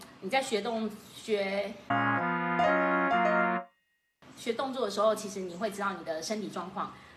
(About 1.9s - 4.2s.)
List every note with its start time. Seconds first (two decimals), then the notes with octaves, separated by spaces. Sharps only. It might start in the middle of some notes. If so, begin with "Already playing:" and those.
Already playing: A#2 G#3 C#4 F5
2.17 F3 B3 F4
2.59 F5
2.64 F#3 C#4 F4 D#5
3.10 F#3 A#3 F4 F5
3.25 D#5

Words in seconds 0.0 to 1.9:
你在学动学